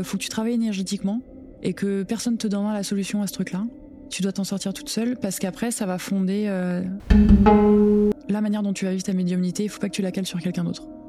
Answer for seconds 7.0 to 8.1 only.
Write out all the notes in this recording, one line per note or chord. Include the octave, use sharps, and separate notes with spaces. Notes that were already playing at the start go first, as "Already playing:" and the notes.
G#3
G3
G#3